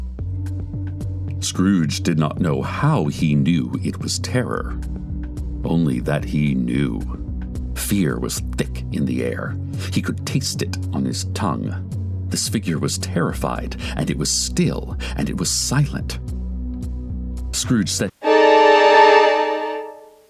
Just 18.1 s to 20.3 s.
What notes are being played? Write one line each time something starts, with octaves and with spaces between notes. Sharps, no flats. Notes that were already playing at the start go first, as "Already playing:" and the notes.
D#4 G#4 A4 D5 A5 A#5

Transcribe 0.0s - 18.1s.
Scrooge did not know how he knew it was terror, only that he knew. Fear was thick in the air. He could taste it on his tongue. This figure was terrified, and it was still, and it was silent. Scrooge set